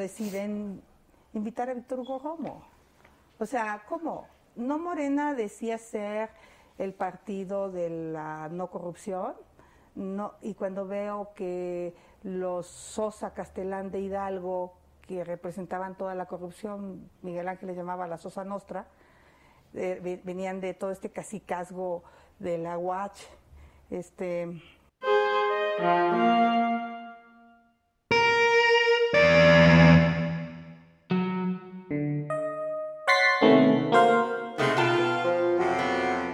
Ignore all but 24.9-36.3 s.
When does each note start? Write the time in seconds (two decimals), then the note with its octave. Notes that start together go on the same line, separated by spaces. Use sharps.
25.03 G#4 C5
25.50 D#5
25.80 F3 F4
26.15 A#3 F5
28.11 A#4
29.14 E2 D5
31.11 F#3
31.91 D3
32.30 D#5
33.07 C#5 F#5 C6 A6 B6 C7
33.41 C3 D#3 A3 B3 C#4
33.92 A#3 F#4 C5 F5
34.58 C3 D#3 G#3 A3 B3 D#5
34.77 B2 F4 G5 A5
34.98 B3
35.24 F3
35.59 F2 C3 F#3 F#4
35.79 B3